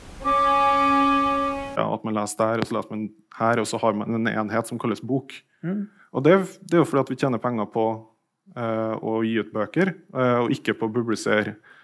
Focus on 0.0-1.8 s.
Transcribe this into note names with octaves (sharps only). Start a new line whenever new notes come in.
C#4 D6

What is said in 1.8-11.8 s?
At man leser der, og så leser man her, og så har man en enhet som kalles bok. Mm. Og det, det, er jo fordi at vi tjener penger på uh, å gi ut bøker, uh, og ikke på å publisere